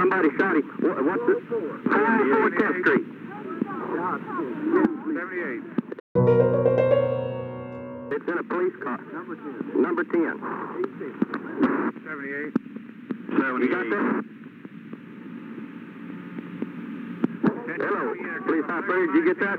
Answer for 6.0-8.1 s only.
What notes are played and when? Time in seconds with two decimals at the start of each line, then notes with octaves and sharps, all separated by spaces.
6.15 B2 F#3 B4
6.27 A#4
6.40 C5
6.53 C#5
6.66 C5
6.78 C5
6.91 C#5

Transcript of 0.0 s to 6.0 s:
Somebody shot him. What, what's it? 404 10th Street. 78.